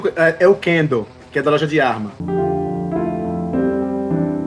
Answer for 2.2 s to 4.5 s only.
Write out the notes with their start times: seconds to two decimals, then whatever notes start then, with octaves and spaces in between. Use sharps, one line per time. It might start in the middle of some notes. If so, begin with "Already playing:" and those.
Already playing: F2 D3 A3
2.28 G4
2.38 D3 F4
2.67 F2
2.91 E4
2.96 A3 F4
3.24 F2
3.53 G3 C4
3.82 G3
4.11 E3 D4